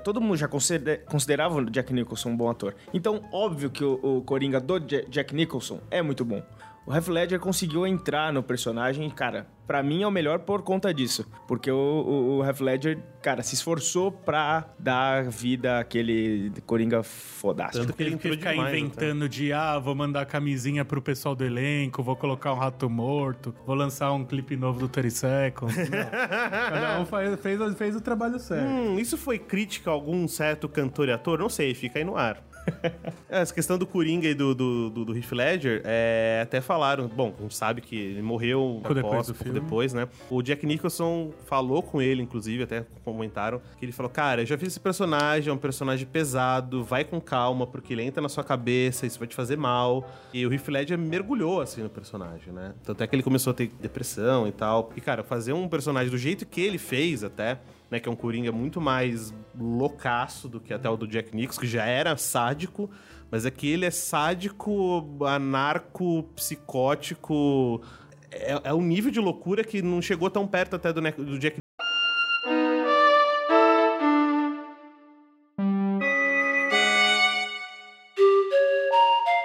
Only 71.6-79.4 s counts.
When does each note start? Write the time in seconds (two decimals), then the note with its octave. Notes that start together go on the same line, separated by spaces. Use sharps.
71.81 F6
72.44 B3 D#4
72.85 D5
73.49 E4 A4
74.00 D4
75.58 G3
76.01 C#4 D#6 B6
76.71 G#3 F#5 D6
78.18 G4
78.51 C#5
78.92 A#5
79.26 F5